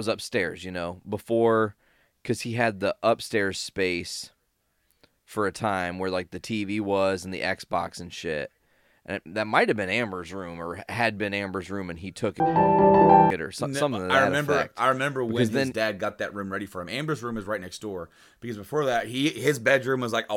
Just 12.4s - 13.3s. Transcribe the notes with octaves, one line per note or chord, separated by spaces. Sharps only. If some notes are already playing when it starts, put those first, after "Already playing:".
Already playing: E3 G5
G3 A5
G3 A5
A5
E3
G5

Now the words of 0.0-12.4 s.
was upstairs. You know before because he had the upstairs space for a time where like the TV was and the Xbox and shit. And that might have been Amber's room or had been Amber's room and he took